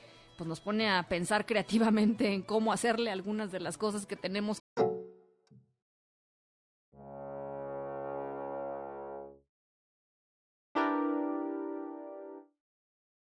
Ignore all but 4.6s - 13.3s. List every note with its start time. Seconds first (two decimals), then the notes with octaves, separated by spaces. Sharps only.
4.77 F#3 C#4 F4 A4 A#4
6.95 C#2 C#3
10.75 D4 E4 G4 A#4 B4 D5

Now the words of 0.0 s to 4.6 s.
pues nos pone a pensar creativamente en cómo hacerle algunas de las cosas que tenemos